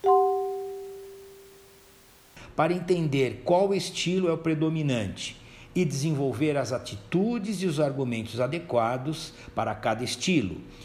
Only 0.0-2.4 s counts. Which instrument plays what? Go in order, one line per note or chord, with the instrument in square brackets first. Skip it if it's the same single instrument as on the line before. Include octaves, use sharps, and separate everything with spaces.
[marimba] G4 F#5 C6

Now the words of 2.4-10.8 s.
para entender qual estilo é o predominante e desenvolver as atitudes e os argumentos adequados para cada estilo,